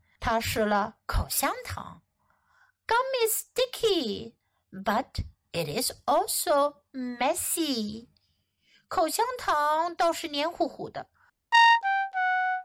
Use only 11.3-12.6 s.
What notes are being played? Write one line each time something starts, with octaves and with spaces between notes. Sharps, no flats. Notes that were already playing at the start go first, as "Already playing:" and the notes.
A#5
G5
F#5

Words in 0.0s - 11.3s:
他试了口香糖，gum is sticky，but it is also messy。口香糖倒是黏糊糊的，